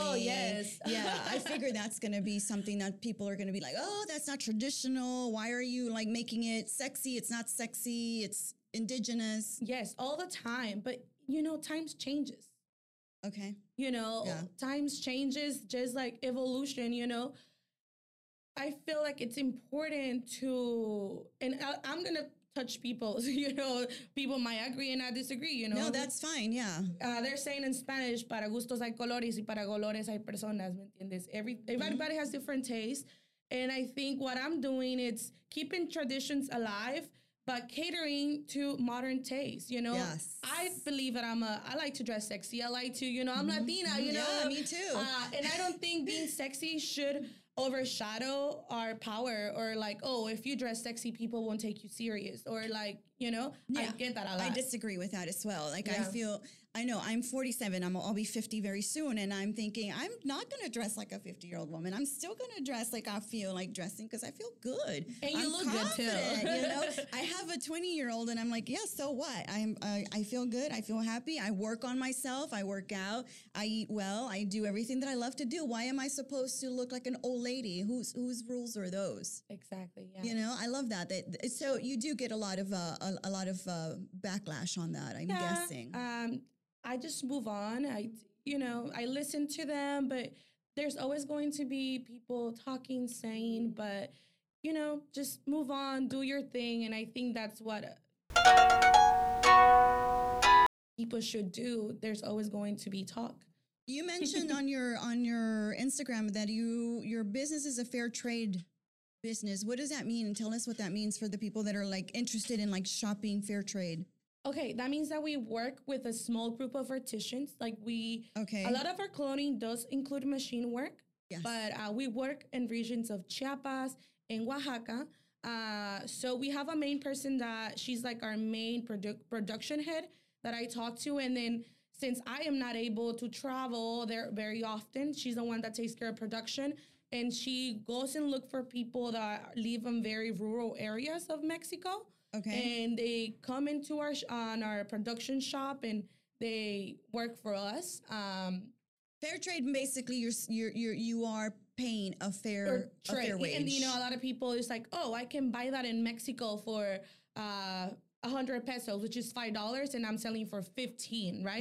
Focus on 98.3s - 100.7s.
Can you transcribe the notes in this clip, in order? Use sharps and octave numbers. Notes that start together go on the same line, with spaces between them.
F5
A#3 D#4 F#4 F#5
F5
F5
F#5
G#5
B3 F#4 C#6
B3 F4 G#4 B5